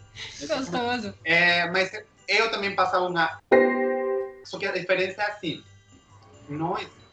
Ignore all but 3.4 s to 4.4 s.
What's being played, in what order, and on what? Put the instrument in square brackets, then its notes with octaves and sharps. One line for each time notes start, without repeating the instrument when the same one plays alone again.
[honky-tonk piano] B3 G4 C5 A#6 C7